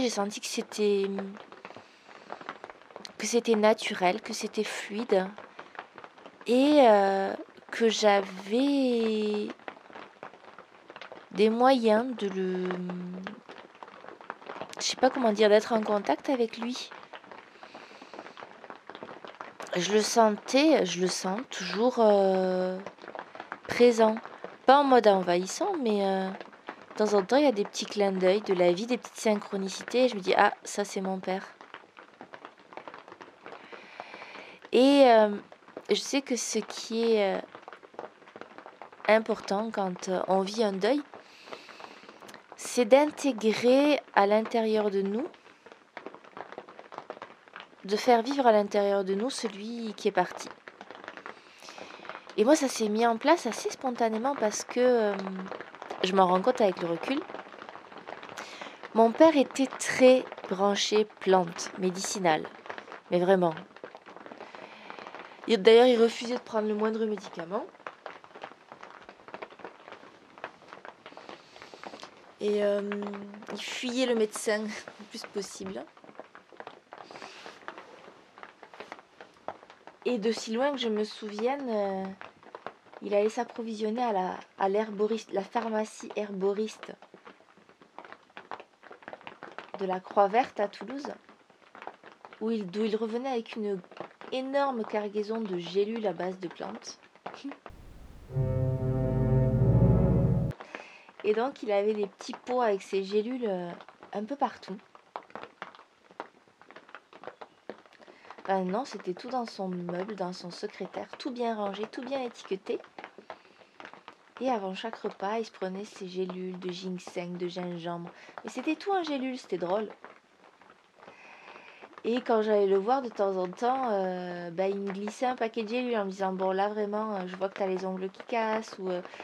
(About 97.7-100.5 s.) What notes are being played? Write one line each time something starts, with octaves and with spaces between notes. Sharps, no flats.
G1 C3
A1 C3
A#1 D#2 C3 F#3